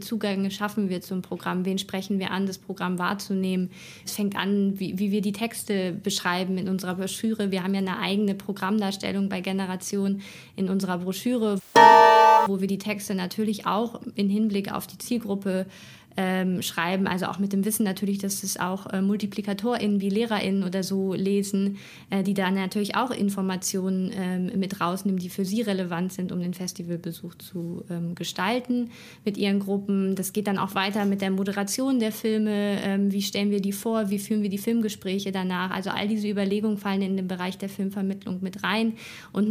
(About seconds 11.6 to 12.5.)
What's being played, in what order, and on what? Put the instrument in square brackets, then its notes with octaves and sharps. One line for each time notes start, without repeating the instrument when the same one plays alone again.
[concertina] A3 D5 A5 [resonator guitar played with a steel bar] A#4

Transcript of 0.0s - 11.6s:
Zugänge schaffen wir zum Programm, wen sprechen wir an, das Programm wahrzunehmen. Es fängt an, wie, wie wir die Texte beschreiben in unserer Broschüre. Wir haben ja eine eigene Programmdarstellung bei Generation in unserer Broschüre,